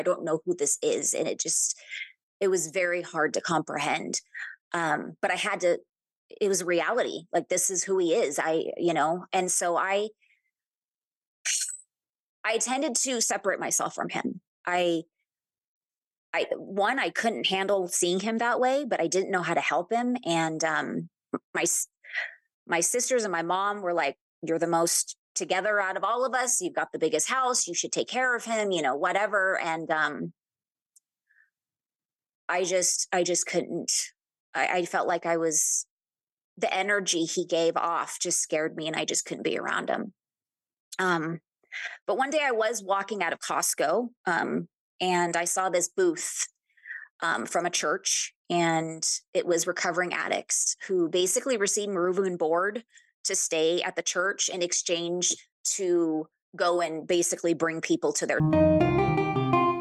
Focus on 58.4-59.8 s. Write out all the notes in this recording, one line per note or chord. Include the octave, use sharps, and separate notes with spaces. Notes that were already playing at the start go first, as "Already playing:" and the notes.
Already playing: D#3
F2 D#4
C2 F4
G4
D#3
G4
C3 G4
F4